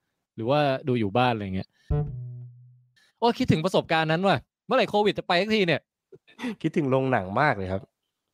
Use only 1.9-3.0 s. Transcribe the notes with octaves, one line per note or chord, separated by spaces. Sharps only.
D3
A2
B2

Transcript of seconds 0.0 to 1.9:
หรือว่าดูอยู่บ้านอะไรเงี้ย